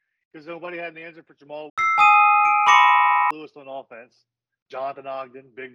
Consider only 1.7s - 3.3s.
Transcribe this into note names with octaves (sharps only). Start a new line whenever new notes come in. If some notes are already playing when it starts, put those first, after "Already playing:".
E6 C7
G#5 D#6 D#7
D7
B5 C6 D6 A#6 C#7 E7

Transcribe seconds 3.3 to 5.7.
Lewis on offense. Jonathan Ogden, big